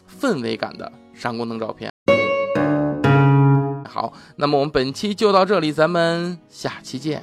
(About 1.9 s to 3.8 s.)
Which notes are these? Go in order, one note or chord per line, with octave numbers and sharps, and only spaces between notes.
C#5
D2
C#3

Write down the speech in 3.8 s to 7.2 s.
好，那么我们本期就到这里，咱们下期见。